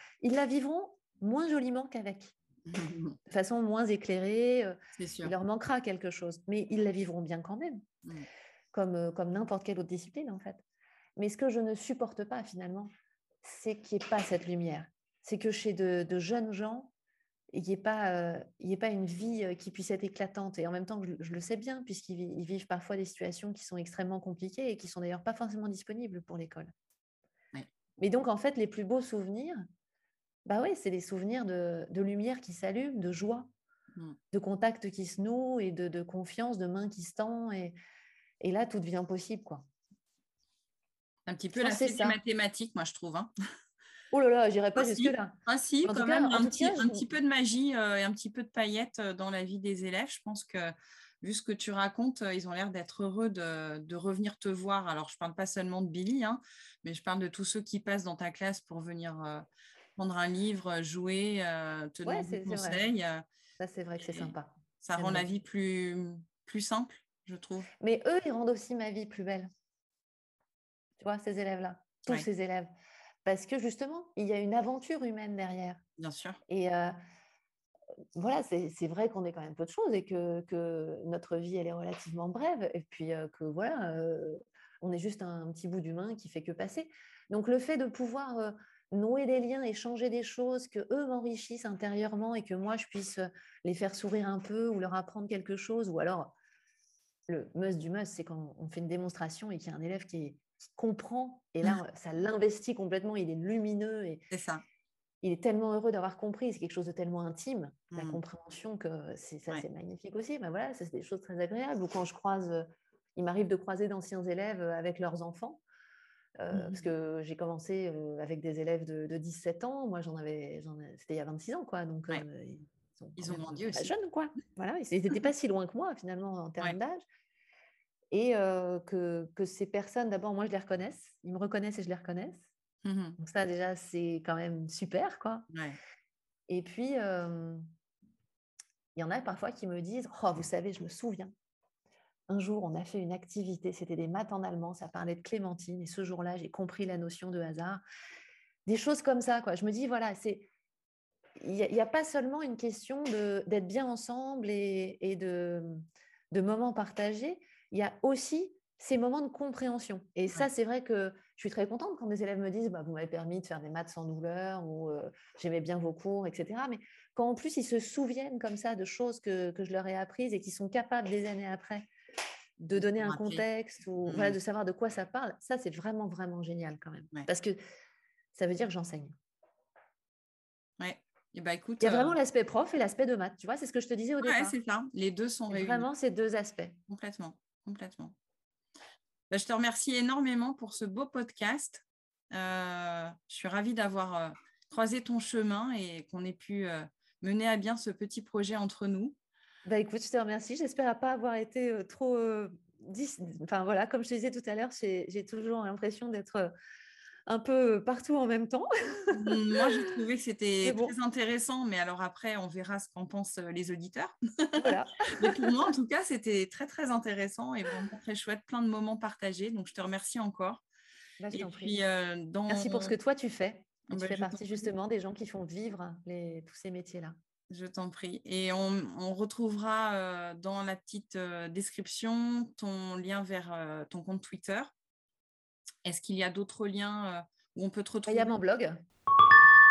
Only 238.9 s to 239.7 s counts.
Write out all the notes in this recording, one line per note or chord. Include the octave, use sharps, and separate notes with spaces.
C#6
D6
A6